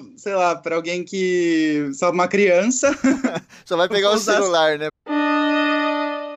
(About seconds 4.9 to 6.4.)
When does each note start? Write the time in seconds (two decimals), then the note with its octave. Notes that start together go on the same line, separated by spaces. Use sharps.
5.08 D4 D#5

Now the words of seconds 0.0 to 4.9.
sei lá, pra alguém que. só uma criança. Só vai pegar o celular, né?